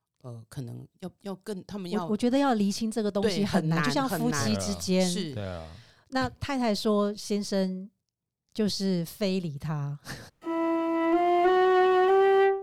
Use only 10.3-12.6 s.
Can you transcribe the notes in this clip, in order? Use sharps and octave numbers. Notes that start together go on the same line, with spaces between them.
E4
F4
F#4
G4